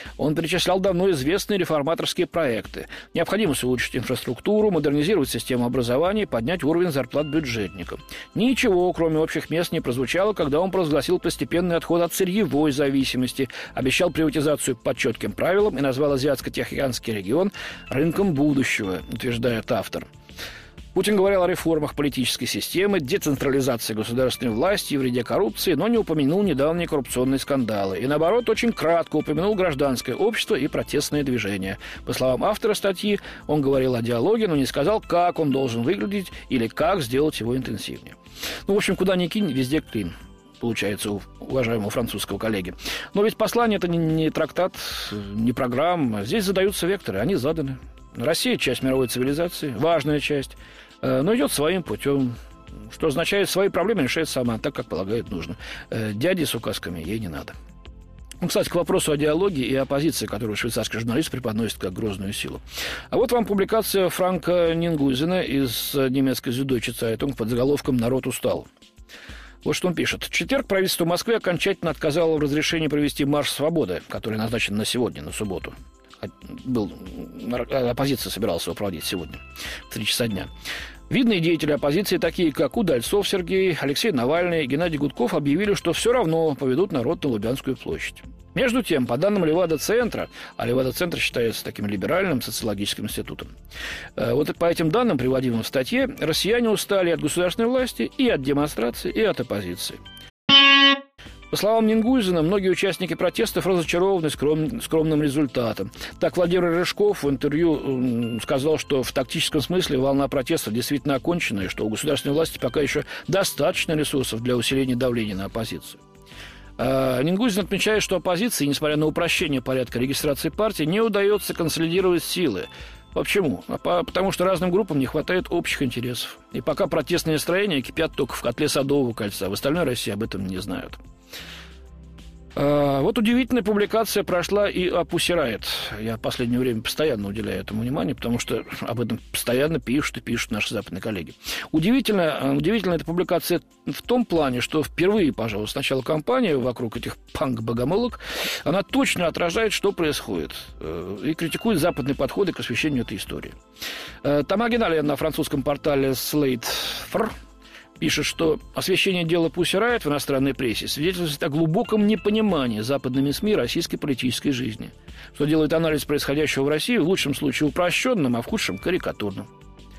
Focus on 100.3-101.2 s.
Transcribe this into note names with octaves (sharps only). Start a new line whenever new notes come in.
C#4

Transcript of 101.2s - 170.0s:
По словам Нингузина, многие участники протестов разочарованы скром, скромным результатом. Так Владимир Рыжков в интервью сказал, что в тактическом смысле волна протестов действительно окончена, и что у государственной власти пока еще достаточно ресурсов для усиления давления на оппозицию. А, Нингузин отмечает, что оппозиции, несмотря на упрощение порядка регистрации партии, не удается консолидировать силы. Почему? А потому что разным группам не хватает общих интересов. И пока протестные настроения кипят только в котле Садового кольца, в остальной России об этом не знают. А, вот удивительная публикация прошла и о. Я в последнее время постоянно уделяю этому внимание, потому что об этом постоянно пишут и пишут наши западные коллеги. Удивительно, удивительная эта публикация в том плане, что впервые, пожалуй, с начала вокруг этих панк-богомолок, она точно отражает, что происходит, э, и критикует западные подходы к освещению этой истории. Э, Тома Геналия на французском портале Slate пишет, что освещение дела Пусси Райт в иностранной прессе свидетельствует о глубоком непонимании западными СМИ российской политической жизни, что делает анализ происходящего в России в лучшем случае упрощенным, а в худшем– карикатурным.